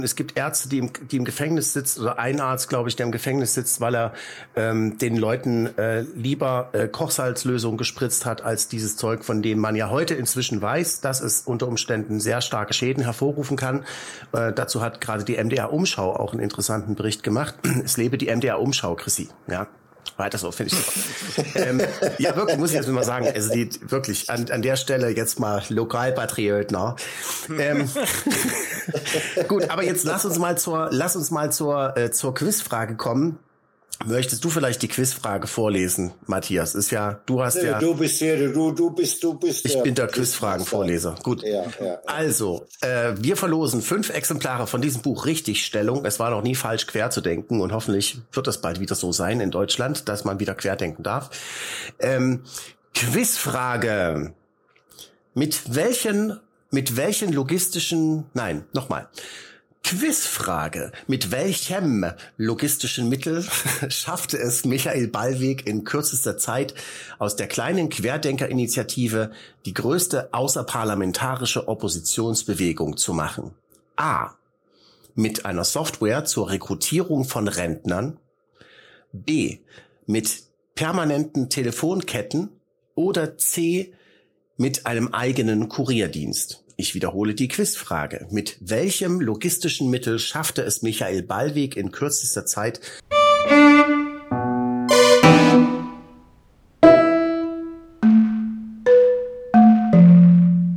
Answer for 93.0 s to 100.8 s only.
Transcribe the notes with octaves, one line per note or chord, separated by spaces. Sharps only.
D5
D4
B2
B4 D5 C6
E3 B3 D4 D#4 G5
E4
A3
B4
A3
F3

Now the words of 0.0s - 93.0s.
Es gibt Ärzte, die im, die im Gefängnis sitzen, oder ein Arzt, glaube ich, der im Gefängnis sitzt, weil er ähm, den Leuten äh, lieber äh, Kochsalzlösung gespritzt hat, als dieses Zeug, von dem man ja heute inzwischen weiß, dass es unter Umständen sehr starke Schäden hervorrufen kann. Äh, dazu hat gerade die MDR Umschau auch einen interessanten Bericht gemacht. Es lebe die MDR Umschau, Chrissy. Ja, weiter so, finde ich super. ähm, ja, wirklich, muss ich jetzt mal sagen, also die, wirklich, an, an der Stelle jetzt mal Lokalpatriot, ne? Ähm, gut, aber jetzt lass uns mal zur, lass uns mal zur, äh, zur Quizfrage kommen. Möchtest du vielleicht die Quizfrage vorlesen, Matthias? Ist ja, du hast ja. Du bist hier, du, du bist, du bist. Ich bin der Quizfragenvorleser. Gut. Ja, ja, ja. Also, äh, wir verlosen fünf Exemplare von diesem Buch Richtigstellung. Es war noch nie falsch, quer zu denken und hoffentlich wird es bald wieder so sein in Deutschland, dass man wieder querdenken darf. Ähm, Quizfrage. Mit welchen, mit welchen logistischen, nein, nochmal. Quizfrage. Mit welchem logistischen Mittel schaffte es Michael Ballweg in kürzester Zeit aus der kleinen Querdenkerinitiative die größte außerparlamentarische Oppositionsbewegung zu machen? A. Mit einer Software zur Rekrutierung von Rentnern. B. Mit permanenten Telefonketten. Oder C. Mit einem eigenen Kurierdienst. Ich wiederhole die Quizfrage. Mit welchem logistischen Mittel schaffte es Michael Ballweg in kürzester Zeit